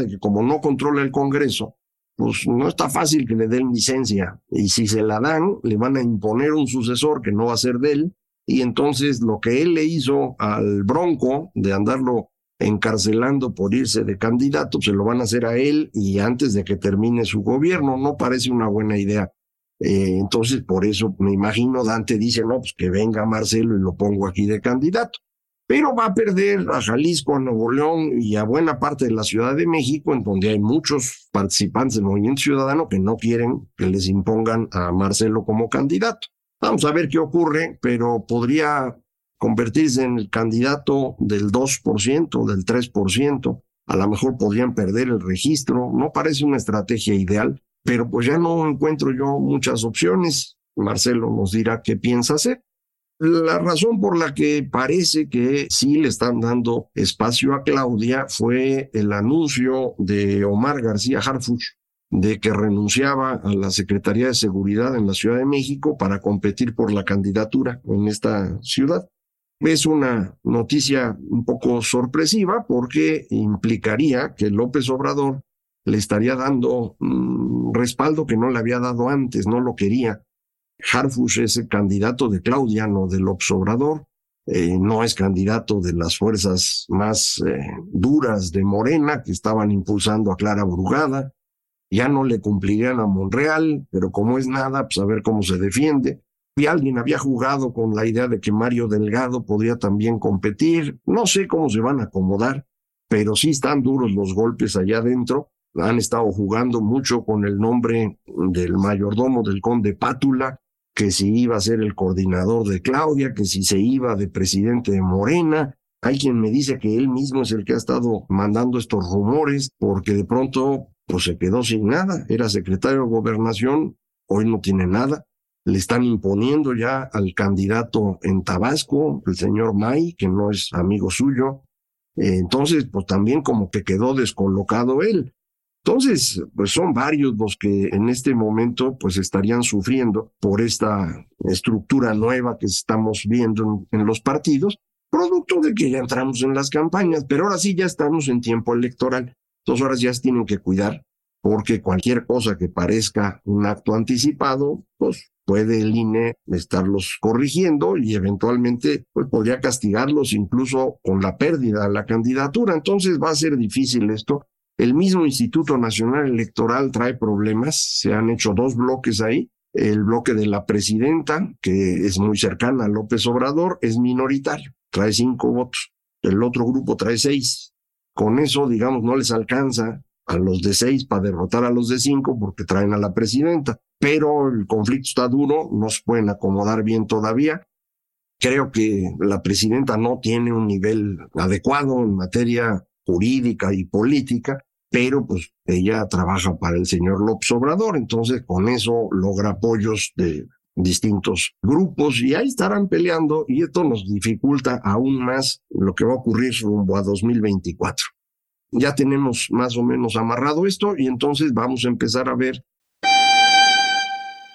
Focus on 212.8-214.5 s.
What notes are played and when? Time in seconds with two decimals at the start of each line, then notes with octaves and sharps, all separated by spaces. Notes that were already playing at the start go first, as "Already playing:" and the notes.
213.05 G5 G6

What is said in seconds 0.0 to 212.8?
de que como no controla el Congreso, pues no está fácil que le den licencia. Y si se la dan, le van a imponer un sucesor que no va a ser de él, y entonces lo que él le hizo al Bronco de andarlo encarcelando por irse de candidato, se lo van a hacer a él y antes de que termine su gobierno, no parece una buena idea. Eh, entonces, por eso me imagino Dante dice, no, pues que venga Marcelo y lo pongo aquí de candidato. Pero va a perder a Jalisco, a Nuevo León y a buena parte de la Ciudad de México, en donde hay muchos participantes del movimiento ciudadano que no quieren que les impongan a Marcelo como candidato. Vamos a ver qué ocurre, pero podría convertirse en el candidato del 2%, del 3%. A lo mejor podrían perder el registro. No parece una estrategia ideal, pero pues ya no encuentro yo muchas opciones. Marcelo nos dirá qué piensa hacer. La razón por la que parece que sí le están dando espacio a Claudia fue el anuncio de Omar García Harfuch de que renunciaba a la Secretaría de Seguridad en la Ciudad de México para competir por la candidatura en esta ciudad. Es una noticia un poco sorpresiva porque implicaría que López Obrador le estaría dando respaldo que no le había dado antes, no lo quería. Harfush es el candidato de Claudia, no de López Obrador, eh, no es candidato de las fuerzas más eh, duras de Morena que estaban impulsando a Clara Brugada, ya no le cumplirían a Monreal, pero como es nada, pues a ver cómo se defiende. Y alguien había jugado con la idea de que Mario Delgado podría también competir. No sé cómo se van a acomodar, pero sí están duros los golpes allá adentro. Han estado jugando mucho con el nombre del mayordomo del conde Pátula, que si iba a ser el coordinador de Claudia, que si se iba de presidente de Morena. Hay quien me dice que él mismo es el que ha estado mandando estos rumores, porque de pronto pues se quedó sin nada. Era secretario de gobernación, hoy no tiene nada. Le están imponiendo ya al candidato en Tabasco, el señor May, que no es amigo suyo. entonces, pues también como que quedó descolocado él. Entonces, pues son varios los que en este momento pues estarían sufriendo por esta estructura nueva que estamos viendo en, los partidos, producto de que ya entramos en las campañas, pero ahora sí ya estamos en tiempo electoral. Dos horas ya tienen que cuidar porque cualquier cosa que parezca un acto anticipado, pues puede el INE estarlos corrigiendo y eventualmente pues podría castigarlos incluso con la pérdida de la candidatura. Entonces va a ser difícil esto el mismo Instituto Nacional Electoral trae problemas, se han hecho dos bloques ahí. El bloque de la presidenta, que es muy cercana a López Obrador, es minoritario, trae cinco votos. El otro grupo trae seis. Con eso, digamos, no les alcanza a los de seis para derrotar a los de cinco porque traen a la presidenta. Pero el conflicto está duro, no se pueden acomodar bien todavía. Creo que la presidenta no tiene un nivel adecuado en materia jurídica y política, pero pues ella trabaja para el señor López Obrador, entonces con eso logra apoyos de distintos grupos y ahí estarán peleando y esto nos dificulta aún más lo que va a ocurrir rumbo a 2024. Ya tenemos más o menos amarrado esto y entonces vamos a empezar a ver